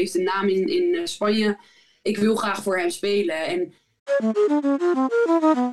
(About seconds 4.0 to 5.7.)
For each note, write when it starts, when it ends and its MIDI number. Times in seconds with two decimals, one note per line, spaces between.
4.08 4.20 73
4.21 4.30 57
4.35 4.46 68
4.49 4.58 62
4.63 4.75 61
4.79 4.93 65
4.95 5.06 60
5.10 5.27 70
5.27 5.40 64
5.41 5.54 63
5.55 5.66 59